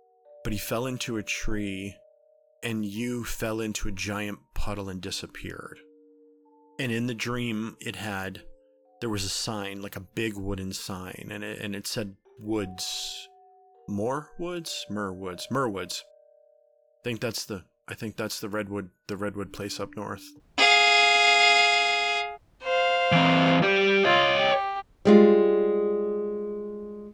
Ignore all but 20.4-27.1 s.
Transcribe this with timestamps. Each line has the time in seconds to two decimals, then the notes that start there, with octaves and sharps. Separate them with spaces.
20.58 G#4 F5
22.63 C5 F5
23.12 E3 C4
23.63 G4 D5
24.05 F4 C#5 D#5
24.39 G4
25.05 G3 G#3 F4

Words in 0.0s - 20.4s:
But he fell into a tree and you fell into a giant puddle and disappeared. And in the dream, it had, there was a sign, like a big wooden sign, and it, and it said Woods. More Woods? Muir Woods. Muir Woods. I think that's the, I think that's the Redwood, the Redwood place up north, the